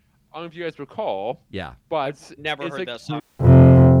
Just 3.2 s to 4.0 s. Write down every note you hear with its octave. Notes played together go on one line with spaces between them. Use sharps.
F2 C3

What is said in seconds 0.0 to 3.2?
I don't know if you guys recall, Yeah. but Never heard like that song.